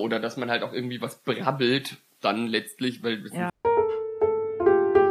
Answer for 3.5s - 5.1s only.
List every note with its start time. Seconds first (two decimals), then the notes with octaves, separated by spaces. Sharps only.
3.65 A#4
3.77 A4
4.21 A4
4.60 F4
4.66 G4
4.95 G4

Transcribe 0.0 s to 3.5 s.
Oder dass man halt auch irgendwie was brabbelt, dann letztlich, weil es ja.